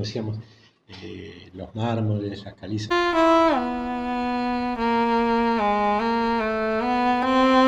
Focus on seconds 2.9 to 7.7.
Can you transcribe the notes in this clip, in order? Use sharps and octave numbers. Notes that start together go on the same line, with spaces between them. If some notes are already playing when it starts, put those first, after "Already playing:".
Already playing: F4
E4
B3
A#3
G#3
A#3
A3
B3
C4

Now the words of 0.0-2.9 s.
decíamos, eh, los mármoles, las calizas,